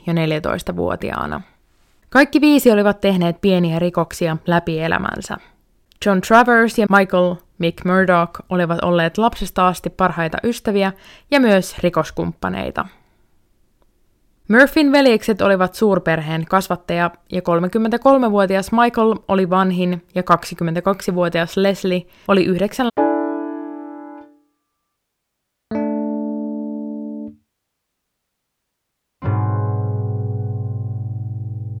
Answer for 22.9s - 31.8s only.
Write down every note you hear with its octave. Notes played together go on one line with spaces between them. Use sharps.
D4 E4 A4 G#5
A3 D4
G#2 B2 F#3 C4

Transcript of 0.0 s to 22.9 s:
jo 14-vuotiaana. Kaikki viisi olivat tehneet pieniä rikoksia läpi elämänsä. John Travers ja Michael Mick Murdoch olivat olleet lapsesta asti parhaita ystäviä ja myös rikoskumppaneita– Murphyn veljekset olivat suurperheen kasvattaja ja 33-vuotias Michael oli vanhin ja 22-vuotias Leslie oli yhdeksän